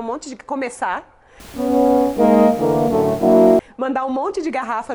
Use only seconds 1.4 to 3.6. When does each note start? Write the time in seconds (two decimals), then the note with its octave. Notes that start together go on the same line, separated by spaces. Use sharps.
1.57 B3 C#4
2.17 G#3 A#3 D#4 A#4 D#5
2.58 D3 E3 A3 A#3
2.89 F#2 A2 D3 A3
3.20 F#3 A#3 D4 E4 F#4